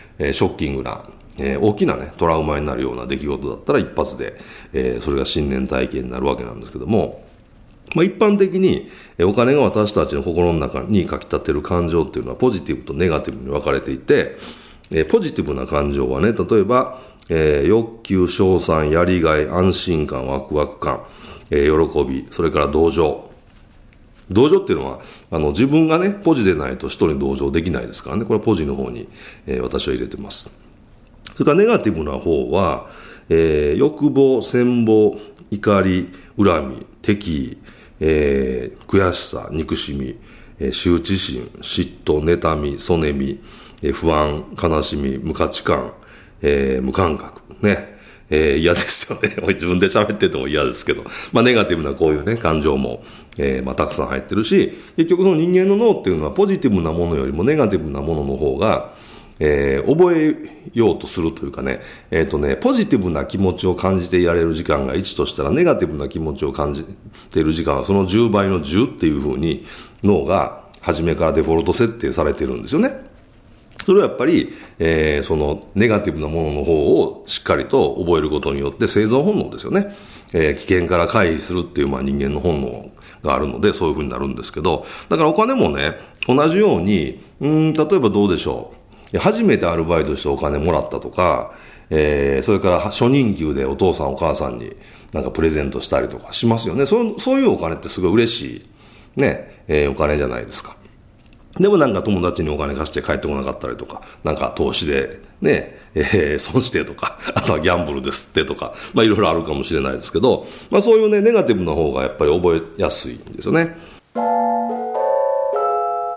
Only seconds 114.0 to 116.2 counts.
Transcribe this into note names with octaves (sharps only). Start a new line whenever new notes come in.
A#3 B4 D5 F5 G#5 A5
A4 B4 F#5
C5 C#5 D#5 A5 B5
G#4 B4 F5 G#5 E6